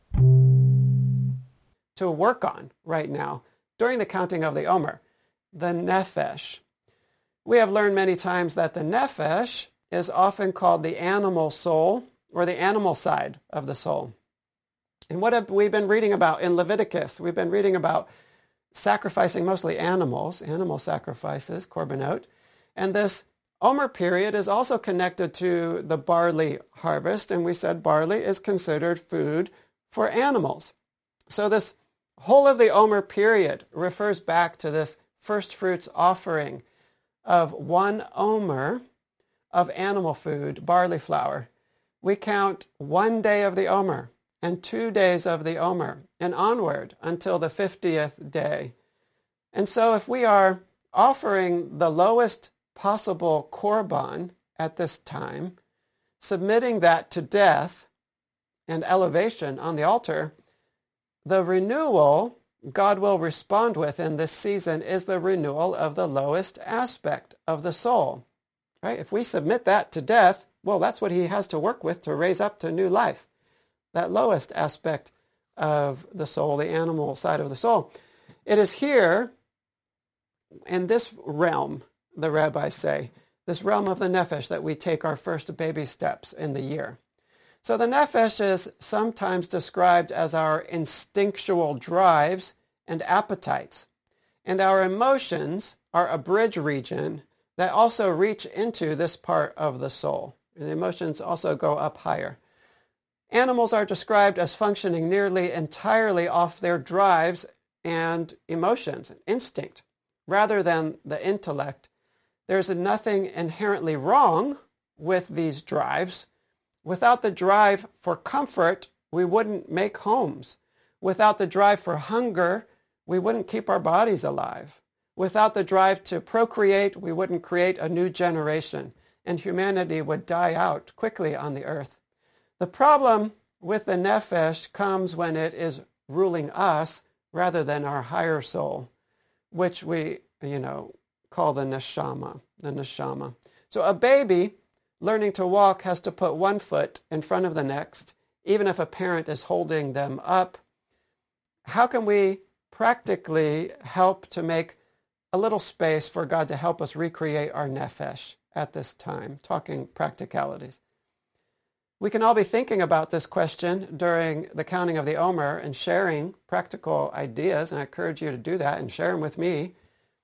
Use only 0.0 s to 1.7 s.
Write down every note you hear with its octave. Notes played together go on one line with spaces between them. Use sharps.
C3 G3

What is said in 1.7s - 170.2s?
to work on right now during the counting of the Omer, the Nefesh. We have learned many times that the Nefesh is often called the animal soul or the animal side of the soul. And what have we been reading about in Leviticus? We've been reading about sacrificing mostly animals, animal sacrifices, korbanot. And this Omer period is also connected to the barley harvest, and we said barley is considered food for animals. So this whole of the Omer period refers back to this first fruits offering of one Omer of animal food, barley flour. We count one day of the Omer and two days of the Omer and onward until the 50th day. And so if we are offering the lowest possible korban at this time, submitting that to death and elevation on the altar, the renewal God will respond with in this season is the renewal of the lowest aspect of the soul. Right? If we submit that to death, well, that's what he has to work with to raise up to new life. That lowest aspect of the soul, the animal side of the soul. It is here in this realm the rabbis say, this realm of the nefesh that we take our first baby steps in the year. So the nefesh is sometimes described as our instinctual drives and appetites. And our emotions are a bridge region that also reach into this part of the soul. And the emotions also go up higher. Animals are described as functioning nearly entirely off their drives and emotions, and instinct, rather than the intellect there's nothing inherently wrong with these drives. Without the drive for comfort, we wouldn't make homes. Without the drive for hunger, we wouldn't keep our bodies alive. Without the drive to procreate, we wouldn't create a new generation, and humanity would die out quickly on the earth. The problem with the nefesh comes when it is ruling us rather than our higher soul, which we, you know, call the neshama, the neshama. So a baby learning to walk has to put one foot in front of the next, even if a parent is holding them up. How can we practically help to make a little space for God to help us recreate our nefesh at this time, talking practicalities? We can all be thinking about this question during the counting of the Omer and sharing practical ideas, and I encourage you to do that and share them with me